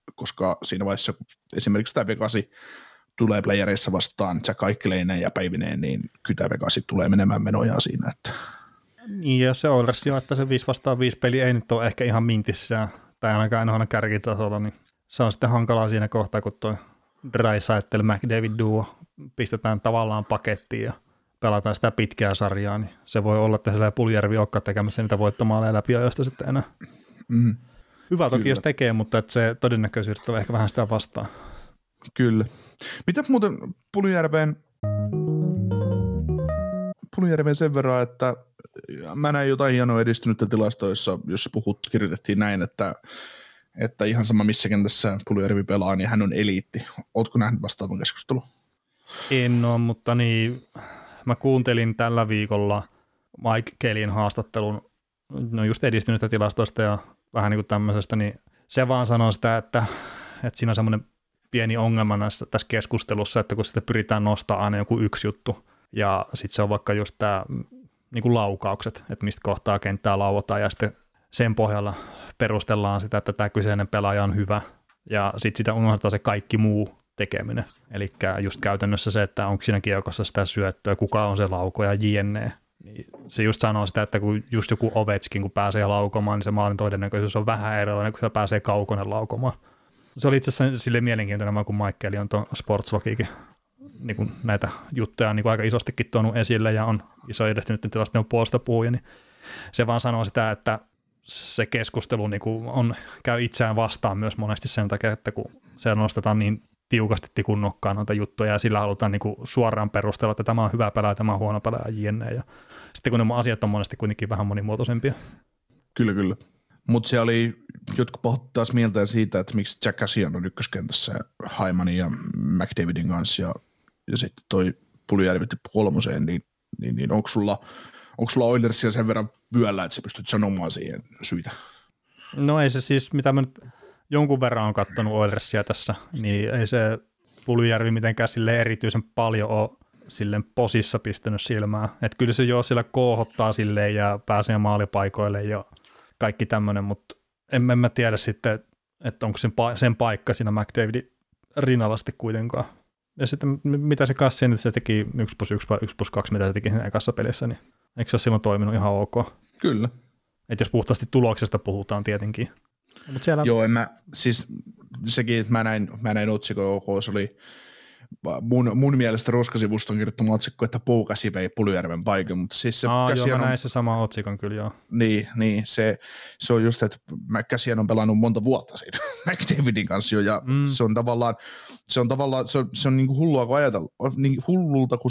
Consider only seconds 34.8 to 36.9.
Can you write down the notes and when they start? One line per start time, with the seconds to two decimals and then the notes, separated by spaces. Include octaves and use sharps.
34.83 G#2 D#5
34.99 G#3
35.13 D#3 F#4
35.27 D#3
35.42 F#3
35.57 G#2
35.71 G#2 A#4
35.81 F#3 C5
35.91 A#4
36.00 D#2
36.15 D#2
36.29 D#3 F#4
36.38 C5
36.44 D#2
36.49 D#5
36.58 F#3
36.73 F#3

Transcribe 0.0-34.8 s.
koska siinä vaiheessa, kun esimerkiksi tämä Vegasi tulee playereissa vastaan Jack Kaikkeleineen ja Päivineen, niin kyllä tämä Vegasi tulee menemään menojaan siinä, että niin, jos se Oilers jo, että se 5 vastaan 5 peli ei nyt ole ehkä ihan mintissään, tai ainakaan aina kärkitasolla, niin se on sitten hankalaa siinä kohtaa, kun tuo Drysaitel McDavid duo pistetään tavallaan pakettiin ja pelataan sitä pitkää sarjaa, niin se voi olla, että siellä Puljärvi olekaan tekemässä niitä voittomaaleja läpi ajoista sitten enää. Mm. Hyvä toki, Kyllä. jos tekee, mutta että se todennäköisyydet on ehkä vähän sitä vastaan. Kyllä. Mitä muuten Puljärveen,